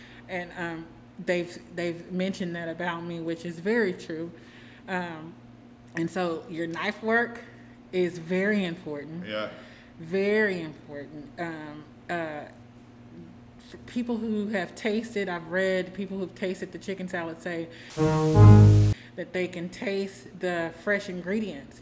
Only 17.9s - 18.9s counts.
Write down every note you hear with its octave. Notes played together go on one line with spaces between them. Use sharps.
D#3
G#1 G#2 G#3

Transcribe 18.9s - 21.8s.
that they can taste the fresh ingredients.